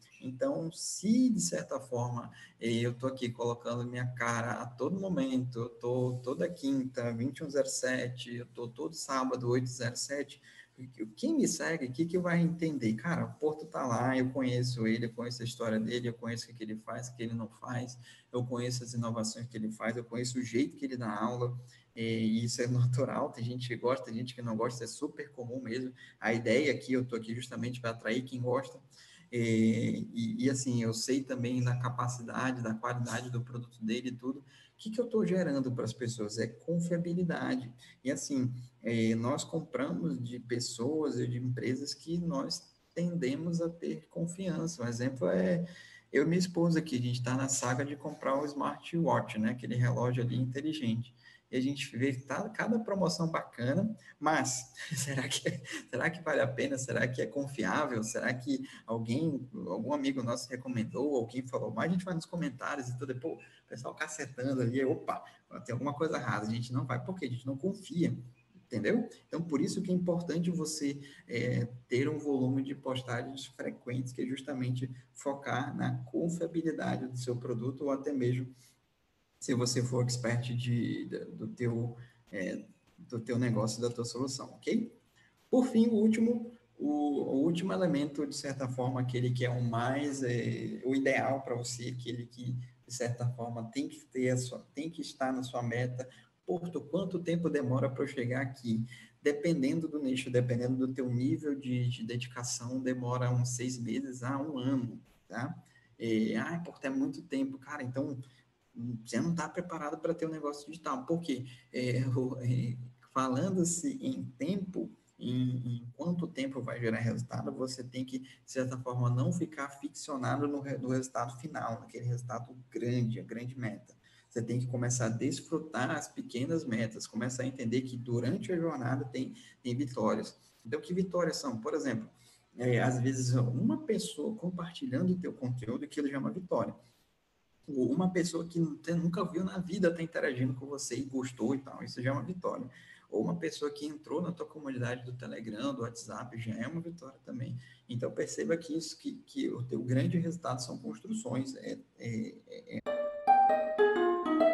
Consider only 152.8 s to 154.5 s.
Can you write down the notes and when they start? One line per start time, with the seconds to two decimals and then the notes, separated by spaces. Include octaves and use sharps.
152.86 D5
153.27 G5
153.49 D#5
153.78 G#4
153.96 F4
154.26 D#4
154.40 E5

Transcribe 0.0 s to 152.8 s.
Então, se de certa forma eu estou aqui colocando minha cara a todo momento, eu estou toda quinta, 2107, eu estou todo sábado, 807, quem me segue aqui que vai entender, cara, o Porto tá lá, eu conheço ele, eu conheço a história dele, eu conheço o que ele faz, o que ele não faz, eu conheço as inovações que ele faz, eu conheço o jeito que ele dá aula, e isso é natural, tem gente que gosta, tem gente que não gosta, é super comum mesmo. A ideia aqui, eu tô aqui justamente para atrair quem gosta, e, e, e, assim, eu sei também da capacidade, da qualidade do produto dele e tudo. O que, que eu estou gerando para as pessoas? É confiabilidade. E assim, é, nós compramos de pessoas e de empresas que nós tendemos a ter confiança. Um exemplo é eu e minha esposa aqui, a gente está na saga de comprar um smartwatch, né? Aquele relógio ali inteligente e a gente vê tá, cada promoção bacana, mas será que, será que vale a pena? Será que é confiável? Será que alguém, algum amigo nosso recomendou, alguém falou mais? A gente vai nos comentários e tudo, pô, o pessoal cacetando ali, opa, tem alguma coisa errada, a gente não vai, porque a gente não confia, entendeu? Então, por isso que é importante você é, ter um volume de postagens frequentes, que é justamente focar na confiabilidade do seu produto ou até mesmo se você for expert de, do, teu, é, do teu negócio, da tua solução, ok? Por fim, o último, o, o último elemento, de certa forma, aquele que é o mais, é, o ideal para você, aquele que, de certa forma, tem que ter a sua, tem que estar na sua meta. Porto, quanto tempo demora para eu chegar aqui? Dependendo do nicho, dependendo do teu nível de, de dedicação, demora uns seis meses a um ano, tá? E, ah, Porto, é muito tempo. Cara, então você não está preparado para ter um negócio digital. Porque é, é, falando-se em tempo, em, em, quanto tempo vai gerar resultado, você tem que, de certa forma, não ficar ficcionado no, no resultado final, naquele resultado grande, a grande meta. Você tem que começar a desfrutar as pequenas metas, começar a entender que durante a jornada tem, tem vitórias. Então, que vitórias são? Por exemplo, é, às vezes uma pessoa compartilhando o teu conteúdo, aquilo já é uma vitória uma pessoa que nunca viu na vida está interagindo com você e gostou e tal, isso já é uma vitória. ou uma pessoa que entrou na tua comunidade do Telegram, do WhatsApp, já é uma vitória também. Então perceba que isso, que, que o teu grande resultado são construções, é, é, é,